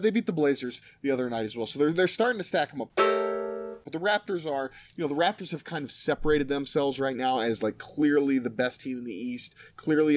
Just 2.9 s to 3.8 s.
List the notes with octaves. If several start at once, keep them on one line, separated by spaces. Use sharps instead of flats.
A3 G4 A4 A#4 C#5 D#5